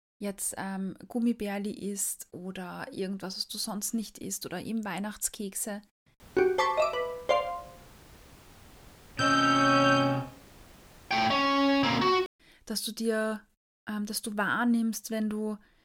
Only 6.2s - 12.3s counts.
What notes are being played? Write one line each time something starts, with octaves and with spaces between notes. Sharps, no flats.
F#4 G4
C5 A5 C#6 D6 B6
D#5 E5 D6
B4
C5 D5 F5 C6
C3 C#4 C5 D#5 E6 G6
A3 G5
C#4
A#3 C4
F#4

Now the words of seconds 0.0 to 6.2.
jetzt ähm, Gummibärli isst oder irgendwas, was du sonst nicht isst oder eben Weihnachtskekse,